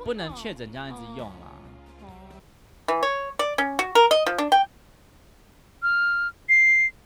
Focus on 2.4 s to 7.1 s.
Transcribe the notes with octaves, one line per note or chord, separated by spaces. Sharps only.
E3
C#5
D5
C#4
F#4
A#4
D#5
F3
D4
G5
F6
C7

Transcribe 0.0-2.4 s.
不能确诊这样一直用啦。哦，